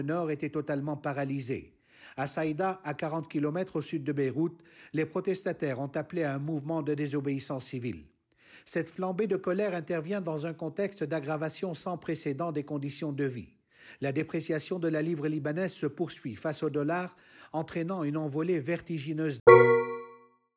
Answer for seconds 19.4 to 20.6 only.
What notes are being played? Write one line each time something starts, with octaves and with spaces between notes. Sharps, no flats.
B2 A#4 C#6 B6 D7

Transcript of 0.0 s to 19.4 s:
nord, était totalement paralysée. À Saïda, à 40 km au sud de Beyrouth, les protestataires ont appelé à un mouvement de désobéissance civile. Cette flambée de colère intervient dans un contexte d'aggravation sans précédent des conditions de vie. La dépréciation de la livre libanaise se poursuit face au dollar, entraînant une envolée vertigineuse